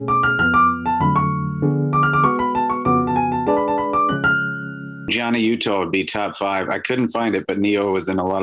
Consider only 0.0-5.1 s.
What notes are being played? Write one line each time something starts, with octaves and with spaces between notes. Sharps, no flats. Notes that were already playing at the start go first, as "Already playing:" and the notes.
Already playing: B2 A3 C#4 G#4
D6
F6
F2 F3 B3 F6
D6
A5
F2 D3 F#3 A3 B5
C#6
D3 F3 B3 D4 G#4
D6
F6
D6
G#3 B3 F#4 B4 C#6
B5
A5
C#6
F2 C#3 F3 B3 F#4 D6
A5
G#5
A5
G#3 D4 G#4 B4 D5 A5
B5
A5
B5
D6
C#3 F3 G#3 C#4 F#6
F6